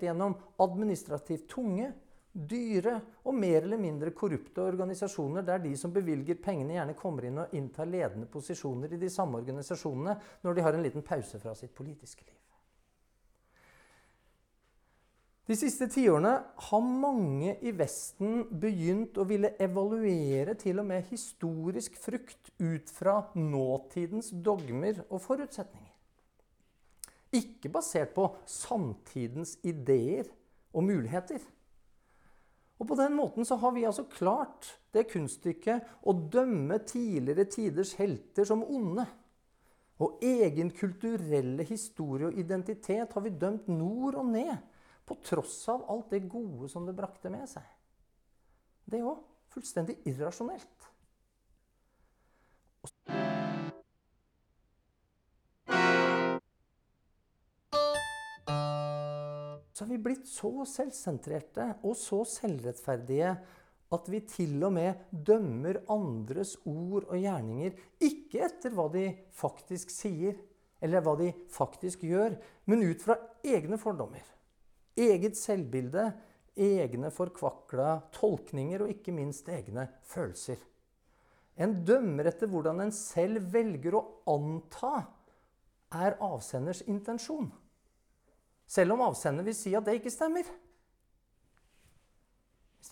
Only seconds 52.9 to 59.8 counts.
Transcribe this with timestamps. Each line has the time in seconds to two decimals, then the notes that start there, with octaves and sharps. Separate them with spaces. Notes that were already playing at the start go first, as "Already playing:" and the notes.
53.09 D3 E3 F#3 G#3 C4 E4 F4 G4
55.69 C3 F3 A#3 C4 F#4 A#4 E5 F#6
57.73 D4
57.94 A5
58.48 D3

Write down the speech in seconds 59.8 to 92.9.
så har vi blitt så selvsentrerte og så selvrettferdige at vi til og med dømmer andres ord og gjerninger ikke etter hva de faktisk sier, eller hva de faktisk gjør, men ut fra egne fordommer. Eget selvbilde, egne forkvakla tolkninger og ikke minst egne følelser. En dømmer etter hvordan en selv velger å anta er avsenders intensjon. Selv om avsender vil si at det ikke stemmer. Hvis